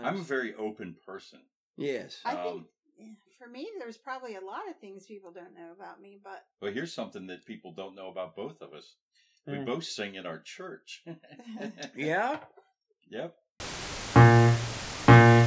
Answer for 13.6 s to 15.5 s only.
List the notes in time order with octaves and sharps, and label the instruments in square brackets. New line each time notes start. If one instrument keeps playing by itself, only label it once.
[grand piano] A#2
A#2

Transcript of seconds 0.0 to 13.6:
I'm a very open person. yes. I think Um, yeah, for me, there's probably a lot of things people don't know about me, but Well, here's something that people don't know about both of us. We Hmm. both sing in our church. Yeah. Yep.